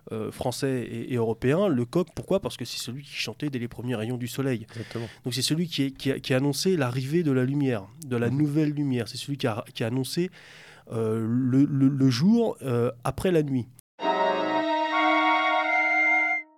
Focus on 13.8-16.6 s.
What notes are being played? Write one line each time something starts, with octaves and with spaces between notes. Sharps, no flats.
C3 F#3 G#3 D#4 E5 A#5
F5 F#5 C#6
C7